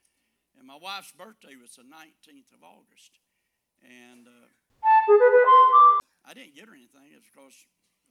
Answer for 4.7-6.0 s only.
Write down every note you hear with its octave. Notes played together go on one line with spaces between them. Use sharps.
A5
G#4
B4
B4
C6
D6